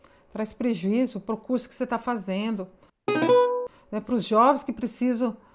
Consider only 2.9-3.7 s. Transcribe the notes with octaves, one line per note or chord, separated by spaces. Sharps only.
G#4
D#4
E4
B4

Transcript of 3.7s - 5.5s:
né? para os jovens que precisam